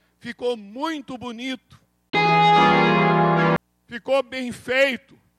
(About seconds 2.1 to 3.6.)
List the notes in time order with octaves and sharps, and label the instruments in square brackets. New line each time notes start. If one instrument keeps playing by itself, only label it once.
[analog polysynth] E3 [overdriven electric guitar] G#4
[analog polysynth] G3 A#3 C#4 F4
E3
G3 A#3 C#4 F4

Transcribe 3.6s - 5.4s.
ficou bem feito,